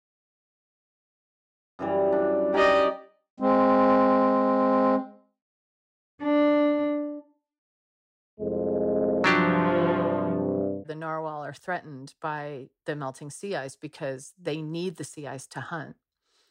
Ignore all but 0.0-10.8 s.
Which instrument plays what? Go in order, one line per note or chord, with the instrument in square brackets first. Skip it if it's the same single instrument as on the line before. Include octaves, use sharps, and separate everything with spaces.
[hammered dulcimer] F#2 E3 G3
D4
[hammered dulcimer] C#4 D#4 G5 [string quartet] G4 D5 D#5
[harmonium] G#3 C4
[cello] D4
[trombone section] C2 F2 G#3
[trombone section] G2 C3 [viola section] F3 [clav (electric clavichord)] F#3 D4 G4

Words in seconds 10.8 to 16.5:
the narwhal are threatened by the melting sea ice because they need the sea ice to hunt.